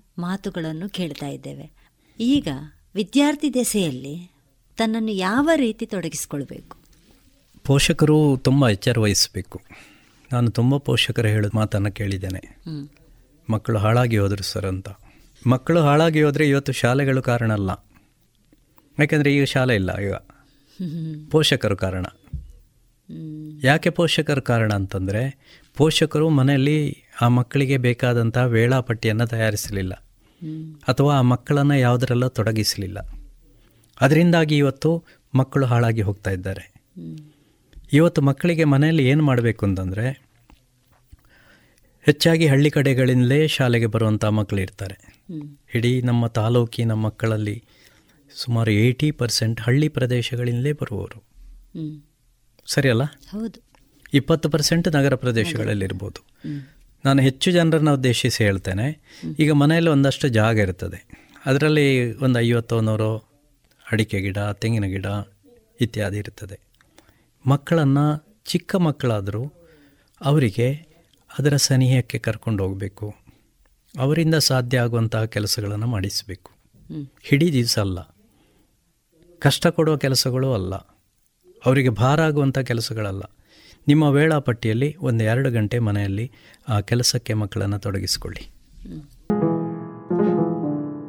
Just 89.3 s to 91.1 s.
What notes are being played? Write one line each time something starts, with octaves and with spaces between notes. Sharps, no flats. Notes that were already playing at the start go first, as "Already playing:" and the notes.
Already playing: F3 G#3
E3
F3
G#3
F3
E3
D3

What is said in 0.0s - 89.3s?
ಮಾತುಗಳನ್ನು ಕೇಳ್ತಾ ಇದ್ದೇವೆ. ಈಗ ವಿದ್ಯಾರ್ಥಿ ದೆಸೆಯಲ್ಲಿ ತನ್ನನ್ನು ಯಾವ ರೀತಿ ತೊಡಗಿಸಿಕೊಳ್ಬೇಕು? ಪೋಷಕರು ತುಂಬ ಎಚ್ಚರ ವಹಿಸಬೇಕು. ನಾನು ತುಂಬ ಪೋಷಕರು ಹೇಳೋ ಮಾತನ್ನು ಕೇಳಿದ್ದೇನೆ. ಮಕ್ಕಳು ಹಾಳಾಗಿ ಹೋದರು ಸರ್ ಅಂತ. ಮಕ್ಕಳು ಹಾಳಾಗಿ ಹೋದರೆ ಇವತ್ತು ಶಾಲೆಗಳು ಕಾರಣ ಅಲ್ಲ. ಯಾಕೆಂದರೆ ಈಗ ಶಾಲೆ ಇಲ್ಲ ಈಗ ಪೋಷಕರು ಕಾರಣ. ಯಾಕೆ ಪೋಷಕರು ಕಾರಣ ಅಂತಂದರೆ ಪೋಷಕರು ಮನೆಯಲ್ಲಿ ಆ ಮಕ್ಕಳಿಗೆ ಬೇಕಾದಂಥ ವೇಳಾಪಟ್ಟಿಯನ್ನು ತಯಾರಿಸಲಿಲ್ಲ. ಅಥವಾ ಆ ಮಕ್ಕಳನ್ನು ಯಾವುದರಲ್ಲ ತೊಡಗಿಸಲಿಲ್ಲ. ಅದರಿಂದಾಗಿ ಇವತ್ತು ಮಕ್ಕಳು ಹಾಳಾಗಿ ಹೋಗ್ತಾ ಇದ್ದಾರೆ. ಇವತ್ತು ಮಕ್ಕಳಿಗೆ ಮನೆಯಲ್ಲಿ ಏನು ಮಾಡಬೇಕು ಅಂತಂದರೆ ಹೆಚ್ಚಾಗಿ ಹಳ್ಳಿ ಕಡೆಗಳಿಂದಲೇ ಶಾಲೆಗೆ ಬರುವಂಥ ಮಕ್ಕಳು ಇರ್ತಾರೆ ಇಡೀ ನಮ್ಮ ತಾಲೂಕಿನ ಮಕ್ಕಳಲ್ಲಿ ಸುಮಾರು ಏಯ್ಟಿ ಪರ್ಸೆಂಟ್ ಹಳ್ಳಿ ಪ್ರದೇಶಗಳಿಂದಲೇ ಬರುವವರು. ಸರಿಯಲ್ಲ? ಸರಿ ಹೌದು. ಇಪ್ಪತ್ತು ಪರ್ಸೆಂಟ್ ನಗರ ಪ್ರದೇಶಗಳಲ್ಲಿರ್ಬೋದು. ನಾನು ಹೆಚ್ಚು ಜನರನ್ನು ಉದ್ದೇಶಿಸಿ ಹೇಳ್ತೇನೆ. ಈಗ ಮನೆಯಲ್ಲಿ ಒಂದಷ್ಟು ಜಾಗ ಇರ್ತದೆ. ಅದರಲ್ಲಿ ಒಂದು ಐವತ್ತು ನೂರು ಅಡಿಕೆ ಗಿಡ ತೆಂಗಿನ ಗಿಡ ಇತ್ಯಾದಿ ಇರ್ತದೆ. ಮಕ್ಕಳನ್ನು ಚಿಕ್ಕ ಮಕ್ಕಳಾದರೂ ಅವರಿಗೆ ಅದರ ಸನಿಹಕ್ಕೆ ಕರ್ಕೊಂಡು ಹೋಗಬೇಕು. ಅವರಿಂದ ಸಾಧ್ಯ ಆಗುವಂತಹ ಕೆಲಸಗಳನ್ನು ಮಾಡಿಸಬೇಕು. ಹಿಡೀ ದಿವಸ ಅಲ್ಲ. ಕಷ್ಟ ಕೊಡುವ ಕೆಲಸಗಳು ಅಲ್ಲ. ಅವರಿಗೆ ಭಾರ ಆಗುವಂಥ ಕೆಲಸಗಳಲ್ಲ. ನಿಮ್ಮ ವೇಳಾಪಟ್ಟಿಯಲ್ಲಿ ಒಂದು ಎರಡು ಗಂಟೆ ಮನೆಯಲ್ಲಿ ಆ ಕೆಲಸಕ್ಕೆ ಮಕ್ಕಳನ್ನು ತೊಡಗಿಸಿಕೊಳ್ಳಿ.